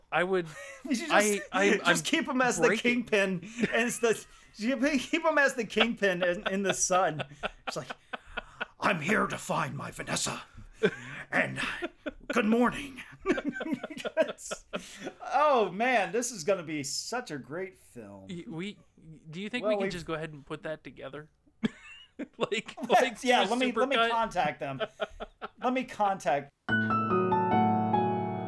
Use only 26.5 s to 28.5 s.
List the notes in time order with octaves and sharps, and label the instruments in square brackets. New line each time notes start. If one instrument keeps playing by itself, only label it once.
[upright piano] A2 F#6
E6
F#3 D#6
A5
A2 F#5
F#3 G#5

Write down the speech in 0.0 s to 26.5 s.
I would You should I- I'm- just I'm keep him as the kingpin, and it's the keep him as the kingpin in, in the sun. It's like I'm here to find my Vanessa, and good morning. Oh man, this is gonna be such a great film. we do you think Well, we can we've- just go ahead and put that together? like like yeah, let me let me Supercut? contact them. let me contact